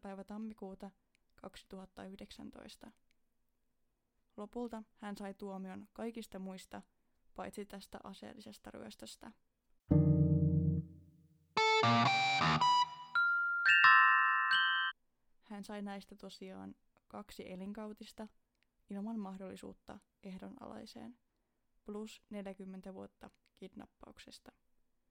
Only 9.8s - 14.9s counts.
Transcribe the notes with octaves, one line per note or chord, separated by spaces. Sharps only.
F2 D3 D#3 D4
A4
A#2
C#3 G5
D#2
B5
F6
G6 A6 A#6 E7 F7
C6 D6 E6 G6 A6 A#6
G6 F#7 G7